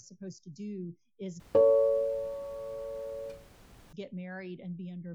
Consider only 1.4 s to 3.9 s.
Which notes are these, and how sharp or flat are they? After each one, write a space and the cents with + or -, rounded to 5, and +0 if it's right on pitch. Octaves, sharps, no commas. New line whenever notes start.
A4 +35 C#5 +20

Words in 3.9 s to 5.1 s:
get married and be under